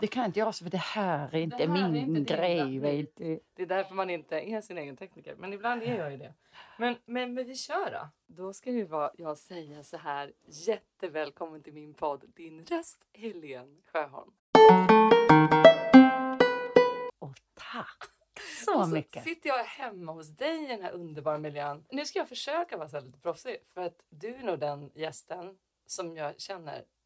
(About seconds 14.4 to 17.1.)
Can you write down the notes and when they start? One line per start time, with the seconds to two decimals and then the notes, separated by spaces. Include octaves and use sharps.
14.55 A4
14.69 F#3
14.89 A3
15.11 A#4
15.29 D#3
15.51 D#3
15.64 E5
15.94 C4
16.40 B4
16.76 B4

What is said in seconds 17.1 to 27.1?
Och tack så Och så mycket. sitter jag hemma hos dig i den här underbara miljön. Nu ska jag försöka vara så lite proffsig. För att du är nog den gästen som jag känner